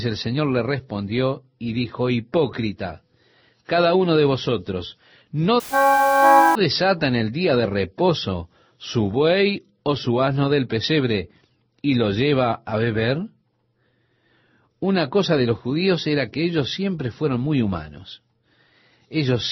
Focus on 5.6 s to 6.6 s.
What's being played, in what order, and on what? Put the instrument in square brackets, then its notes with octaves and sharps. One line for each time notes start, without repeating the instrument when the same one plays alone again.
[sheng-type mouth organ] C#4 G5
C#4
E4